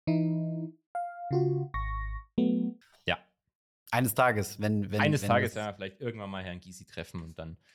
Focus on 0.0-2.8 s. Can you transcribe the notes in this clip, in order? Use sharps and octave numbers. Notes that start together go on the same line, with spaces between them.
E3 D#4 E4
F5
C#3 F4 F#4
G#1 C#6 A#6
F#3 A3 B3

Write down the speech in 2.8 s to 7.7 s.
Ja. Eines Tages, wenn, wenn. Eines wenn Tages, ja, vielleicht irgendwann mal Herrn Gysi treffen und dann,